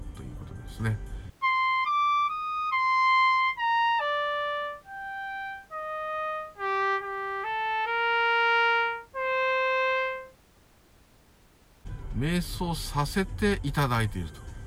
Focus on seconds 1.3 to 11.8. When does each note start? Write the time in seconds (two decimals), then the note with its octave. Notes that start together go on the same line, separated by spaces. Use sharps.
1.43 C6
1.86 D6
2.29 D#6
2.72 C6
3.58 A#5
4.00 D5
4.86 G5
5.72 D#5
6.58 G4
7.02 G4
7.44 A4
7.87 A#4
9.16 C5